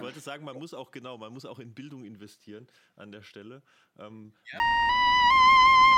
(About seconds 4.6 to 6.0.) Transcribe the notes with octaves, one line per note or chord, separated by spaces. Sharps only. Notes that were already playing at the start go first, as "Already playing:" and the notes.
Already playing: A#5
B5
C6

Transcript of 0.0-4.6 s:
wollte sagen, man muss auch genau, man muss auch in Bildung investieren an der Stelle, ähm, ja.